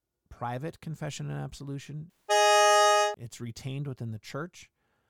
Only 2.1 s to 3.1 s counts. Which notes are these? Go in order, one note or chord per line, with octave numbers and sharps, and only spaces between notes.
G#4 D#5